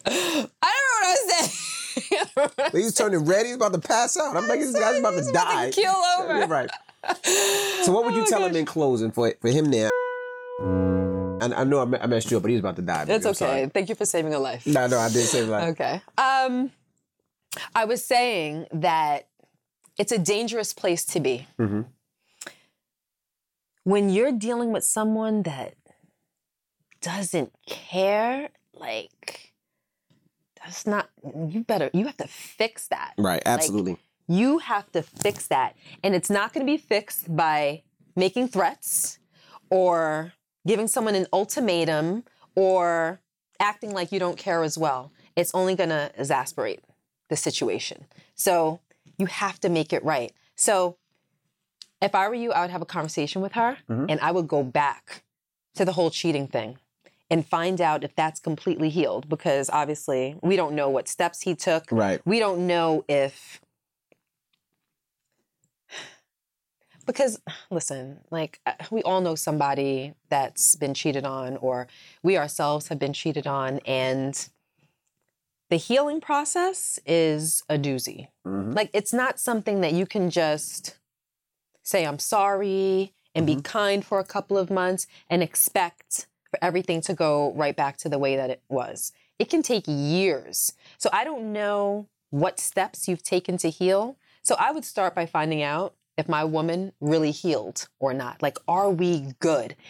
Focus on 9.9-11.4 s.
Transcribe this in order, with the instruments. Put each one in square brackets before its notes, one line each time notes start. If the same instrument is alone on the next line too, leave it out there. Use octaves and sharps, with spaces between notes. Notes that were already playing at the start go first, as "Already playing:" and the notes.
Already playing: [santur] B4
[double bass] F#2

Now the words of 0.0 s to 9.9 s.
I don't know what I was saying. But he was turning red. He's about to pass out. I'm like, this guy's about He's to about to die. keel over. Yeah, right. So what would you Oh, tell him in closing for for him there?